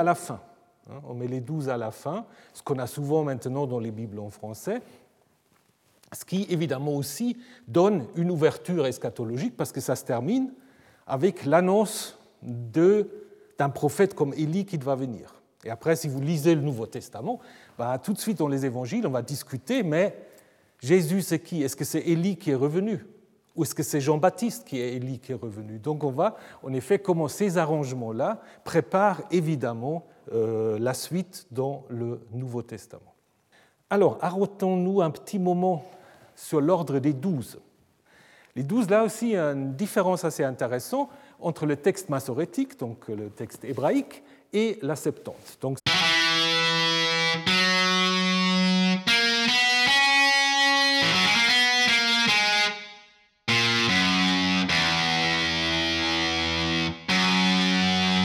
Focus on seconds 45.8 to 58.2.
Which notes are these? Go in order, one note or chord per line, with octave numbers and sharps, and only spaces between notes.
E3
F#3
E3
F#3
A#3
B3
C#4
E3
F#3
G#3
A#3
B3
A#3
G#3
A#2
F#2
E2
F#2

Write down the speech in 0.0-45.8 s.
à la fin. Hein, on met les douze à la fin, ce qu'on a souvent maintenant dans les Bibles en français, ce qui évidemment aussi donne une ouverture eschatologique parce que ça se termine avec l'annonce d'un prophète comme Élie qui va venir. Et après, si vous lisez le Nouveau Testament, bah, tout de suite dans les évangiles, on va discuter, mais Jésus, c'est qui? Est-ce que c'est Élie qui est revenu? Ou est-ce que c'est Jean-Baptiste qui est Élie qui est revenu? Donc on va, en effet, comment ces arrangements-là préparent évidemment euh, la suite dans le Nouveau Testament. Alors, arrêtons-nous un petit moment sur l'ordre des douze. Les douze, là aussi, il y a une différence assez intéressante entre le texte massorétique, donc le texte hébraïque, et la Septante. Donc